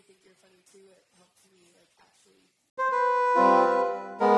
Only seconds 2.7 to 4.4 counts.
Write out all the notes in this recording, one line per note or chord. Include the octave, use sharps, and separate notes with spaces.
C5
B4
G3 C4 F4
G#3 B3 A#4